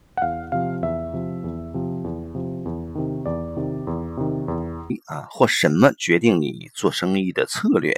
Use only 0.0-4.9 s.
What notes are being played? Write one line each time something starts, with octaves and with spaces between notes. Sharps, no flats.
F#5
E2 F5
C3 F3 F5
E2 E5
C3 F3
E2
C3 F3
E2
C3 F3
E2
C3 D#3
E2 D5
C3 D#3
E2
C3 D#3
E2